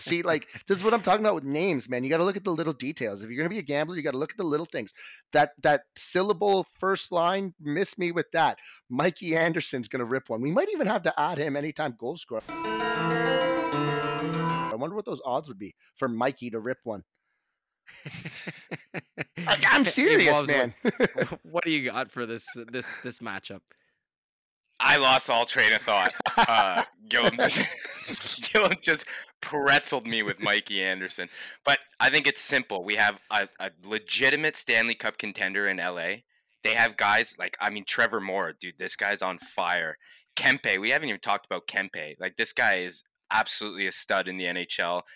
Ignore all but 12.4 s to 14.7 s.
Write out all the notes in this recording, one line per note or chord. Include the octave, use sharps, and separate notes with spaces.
E4
A3
A#3
E3
A#3
C4
E4
E4
D3
A#3
D3
E3
E2
C3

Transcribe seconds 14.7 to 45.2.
I wonder what those odds would be for Mikey to rip one. I'm serious, man. what, what do you got for this this this matchup? I lost all train of thought. Uh, Gillum just Gillum just pretzeled me with Mikey Anderson. But I think it's simple. We have a, a, legitimate Stanley Cup contender in LA. They have guys like I mean Trevor Moore, dude. This guy's on fire. Kempe, we haven't even talked about Kempe. Like this guy is absolutely a stud in the NHL.